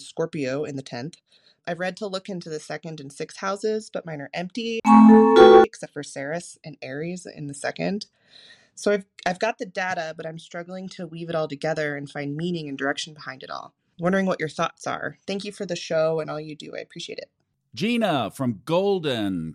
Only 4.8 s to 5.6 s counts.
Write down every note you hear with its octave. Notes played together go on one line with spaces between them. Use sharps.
A3 C4 G#5 A#5 C#6
A4
F4 F#4 A4 B4 G5 C#6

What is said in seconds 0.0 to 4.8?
Scorpio in the 10th. I've read to look into the second and sixth houses, but mine are empty